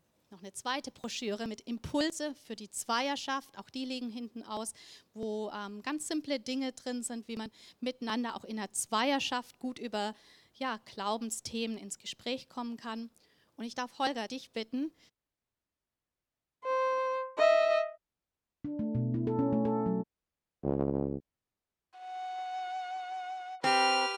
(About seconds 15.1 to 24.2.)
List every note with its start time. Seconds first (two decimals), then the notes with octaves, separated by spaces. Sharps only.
16.64 C5
17.38 D#5 E5
18.65 D4
18.79 A3
18.95 B2
19.14 E4
19.27 A4
19.39 C#4
19.53 A3
19.65 A4
19.86 F#3
20.64 C#2
22.00 F#5
23.64 C4 G4 B4 F6